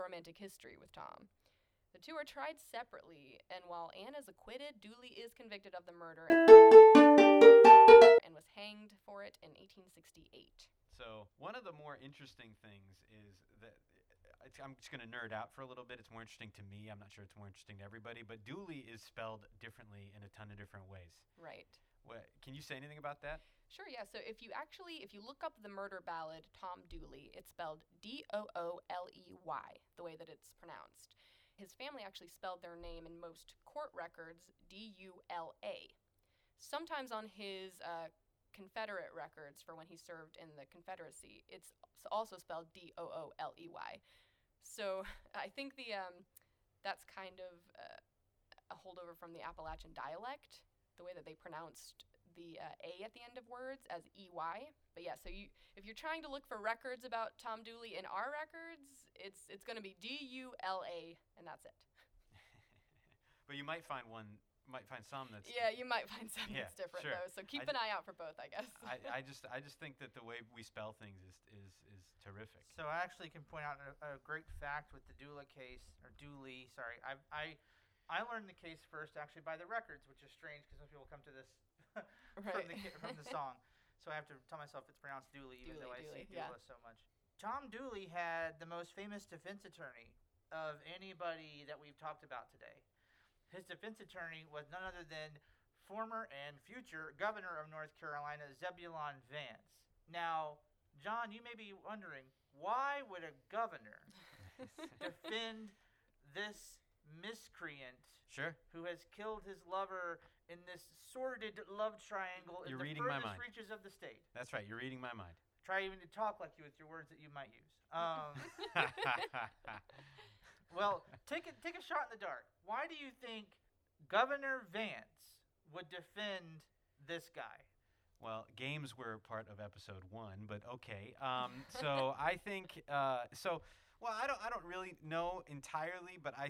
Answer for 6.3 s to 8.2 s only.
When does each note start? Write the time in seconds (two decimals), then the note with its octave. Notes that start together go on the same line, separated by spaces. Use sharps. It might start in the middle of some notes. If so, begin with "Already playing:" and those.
Already playing: E4
6.48 A4
6.71 A4
6.95 D4
7.18 G4
7.41 A#4
7.64 G4 A5
7.88 A#4
8.01 E5